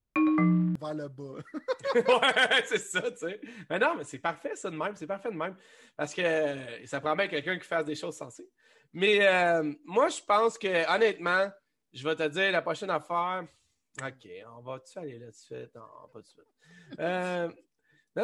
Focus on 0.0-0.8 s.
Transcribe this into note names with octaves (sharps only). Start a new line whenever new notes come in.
D#4
D#4
F3